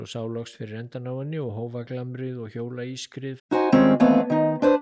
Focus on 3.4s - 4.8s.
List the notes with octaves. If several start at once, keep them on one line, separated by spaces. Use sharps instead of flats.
D#4 F#4 C5 G#5
D#3 G3 G#3 C4 C#4 F4
D#2 E3 A3 B3 C4 F5
D#3 D#4
D4 B4 C5